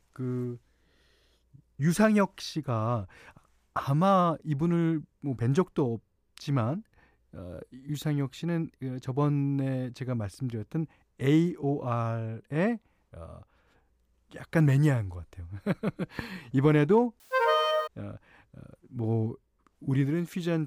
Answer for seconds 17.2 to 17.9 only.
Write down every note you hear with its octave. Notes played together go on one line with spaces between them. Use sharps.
C5
A#4
D#5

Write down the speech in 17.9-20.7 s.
어, 어, 뭐 우리들은 퓨전